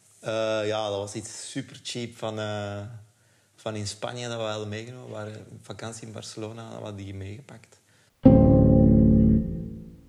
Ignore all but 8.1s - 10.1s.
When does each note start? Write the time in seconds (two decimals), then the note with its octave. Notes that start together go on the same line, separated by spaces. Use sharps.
8.25 D1 A1 C4